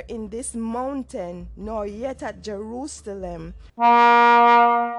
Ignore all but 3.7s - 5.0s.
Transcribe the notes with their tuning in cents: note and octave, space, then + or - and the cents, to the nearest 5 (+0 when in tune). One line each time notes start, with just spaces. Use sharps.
A#3 +30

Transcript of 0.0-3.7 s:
in this mountain nor yet at Jerusalem